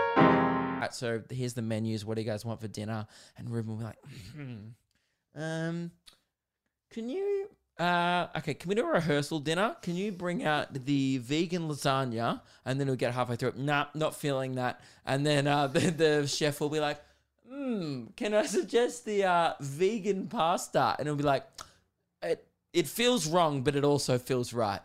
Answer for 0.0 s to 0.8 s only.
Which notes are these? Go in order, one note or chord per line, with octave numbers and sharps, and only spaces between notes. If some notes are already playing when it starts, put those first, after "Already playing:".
Already playing: A#4 C#5
F2 C3 E3 G#3 C4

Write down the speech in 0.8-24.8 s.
right, so here's the menus. What do you guys want for dinner? And Ruben will be like, hmm, um, can you uh okay, can we do a rehearsal dinner? Can you bring out the vegan lasagna? And then we'll get halfway through. It. Nah, not feeling that. And then uh the, the chef will be like, hmm, can I suggest the uh vegan pasta? And it'll be like, it it feels wrong, but it also feels right.